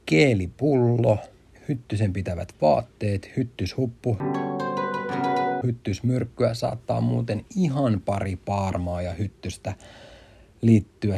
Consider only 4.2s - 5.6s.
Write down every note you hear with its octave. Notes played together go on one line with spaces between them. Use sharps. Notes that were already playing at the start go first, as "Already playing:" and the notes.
Already playing: F#2 D3 G3 B3
C#5
C5
B4
B4
F#2 C#3 F#3 B3 D#4 A#4
B4
B4